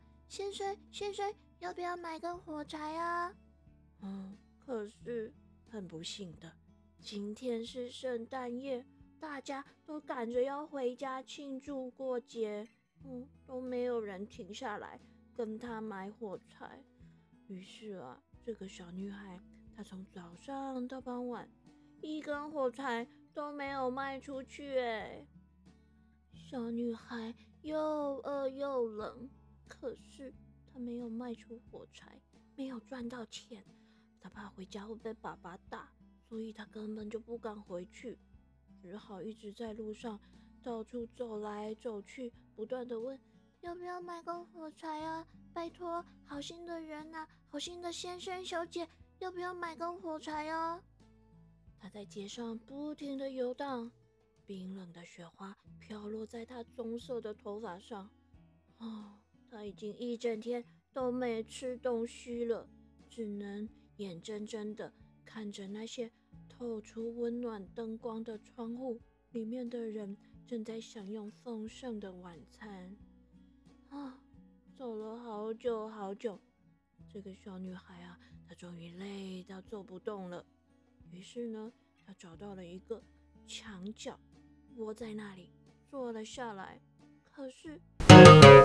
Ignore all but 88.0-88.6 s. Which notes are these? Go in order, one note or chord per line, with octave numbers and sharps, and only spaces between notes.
D#3 F#3
D#3
C#3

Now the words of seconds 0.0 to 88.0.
先生，先生，要不要买根火柴啊？嗯，可是很不幸的，今天是圣诞夜，大家都赶着要回家庆祝过节，嗯，都没有人停下来跟她买火柴。于是啊，这个小女孩她从早上到傍晚，一根火柴都没有卖出去。哎，小女孩又饿又冷，可是她没有卖出火柴，没有赚到钱，她怕回家会被爸爸打，所以她根本就不敢回去，只好一直在路上到处走来走去，不断的问。要不要买根火柴啊？拜托，好心的人呐，好心的先生小姐，要不要买根火柴啊？他在街上不停的游荡，冰冷的雪花飘落在他棕色的头发上。哦，他已经一整天都没吃东西了，只能眼睁睁的看着那些透出温暖灯光的窗户里面的人正在享用丰盛的晚餐。啊，走了好久好久，这个小女孩啊，她终于累到走不动了。于是呢，他找到了一个墙角，窝在那里坐了下来。可是，